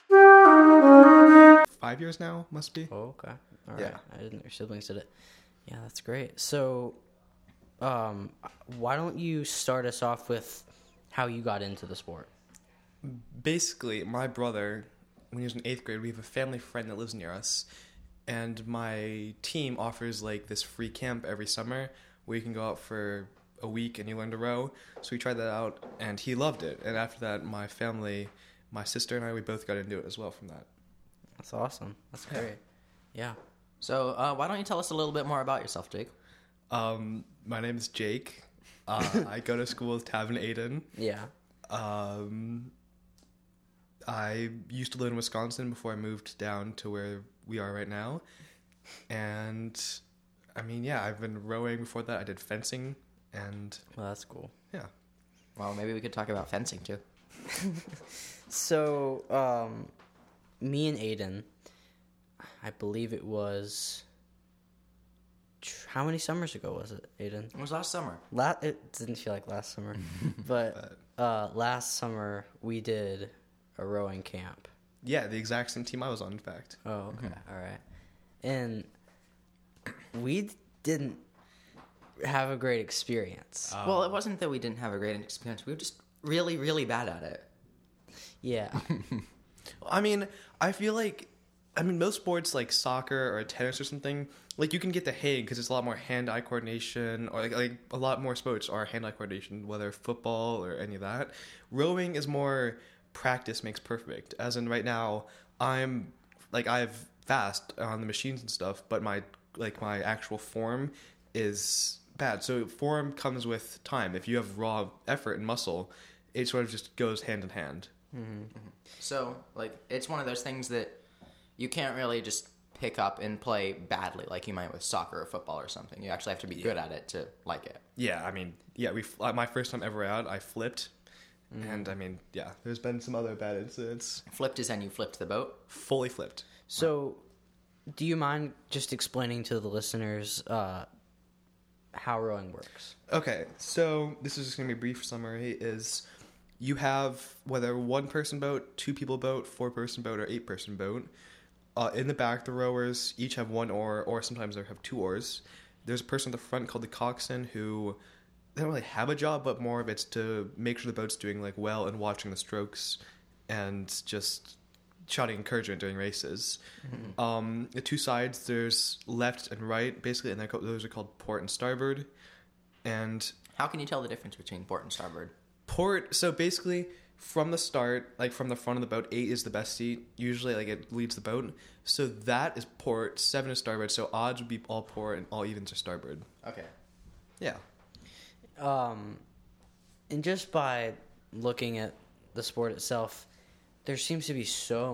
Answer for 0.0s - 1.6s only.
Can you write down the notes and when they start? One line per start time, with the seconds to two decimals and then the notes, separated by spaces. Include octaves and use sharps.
0.10 G4
0.46 D#4
0.80 C#4
1.03 D#4
1.26 D#4